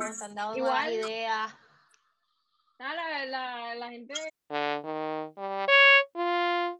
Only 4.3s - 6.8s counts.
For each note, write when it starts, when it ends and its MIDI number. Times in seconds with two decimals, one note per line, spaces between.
4.51 4.77 50
4.84 5.25 51
5.38 5.66 55
5.68 5.98 73
6.17 6.70 65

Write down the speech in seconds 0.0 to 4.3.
¿Te han dado nuevas ideas? Nada, la, la, la gente,